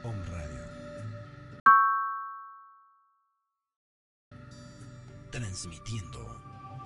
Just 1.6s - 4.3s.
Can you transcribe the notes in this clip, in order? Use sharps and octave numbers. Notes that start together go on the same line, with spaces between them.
C#6 E6 G6